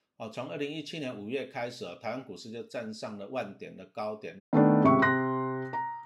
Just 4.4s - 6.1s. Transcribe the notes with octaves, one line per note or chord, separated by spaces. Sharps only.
D#3 A3 B3 D4
C#2 C3 E5 C#6
C3 C6 F#6 A#6
A#5